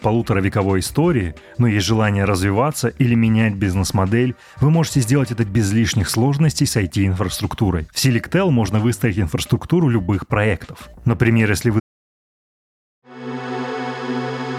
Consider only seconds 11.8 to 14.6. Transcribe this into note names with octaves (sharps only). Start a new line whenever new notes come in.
C3 B3 F#4 A4 G#6